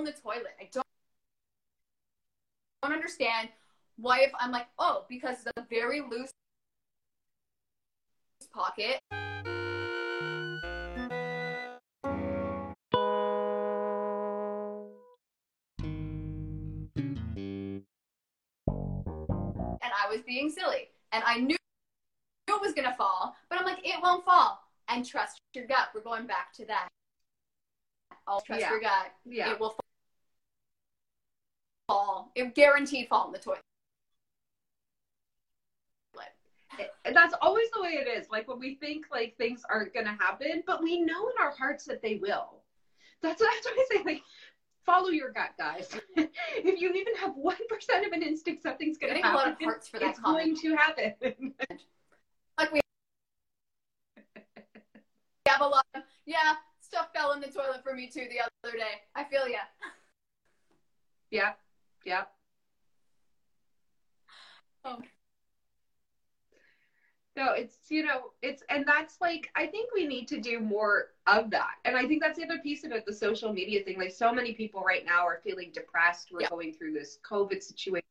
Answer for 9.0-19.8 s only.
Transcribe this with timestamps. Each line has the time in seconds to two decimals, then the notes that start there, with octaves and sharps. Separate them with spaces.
9.11 G2 G#4 G5
9.45 F4 A#4 F#6
10.21 D#3
10.63 A#1 F3
10.95 B3 A6
11.10 E3 B3 B4 B6
12.04 E2 G2 C#4
12.94 G#3 B4
15.79 G1 D#3
16.96 B2 D3 C#4
17.15 E2 A2
17.36 G2
18.67 F#1
19.06 D#2
19.29 F1 G2 F3
19.55 A#1 F#2